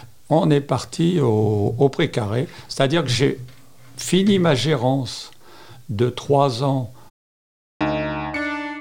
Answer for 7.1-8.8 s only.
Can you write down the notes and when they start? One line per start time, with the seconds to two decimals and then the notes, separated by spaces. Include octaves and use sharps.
7.81 D2 D#4
8.34 D4 C#7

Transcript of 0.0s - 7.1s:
on est parti au, au précaré. C'est-à-dire que j'ai fini ma gérance de trois ans